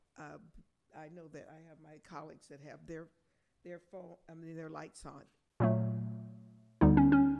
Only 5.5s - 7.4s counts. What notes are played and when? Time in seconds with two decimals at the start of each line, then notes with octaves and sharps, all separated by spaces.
5.60 A#2 F#3 A3
6.81 D2 D3 G3 B3 D#4
6.97 C#4
7.12 C#4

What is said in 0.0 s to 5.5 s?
uh, I know that I have my colleagues that have their, their phone, I mean, their lights on.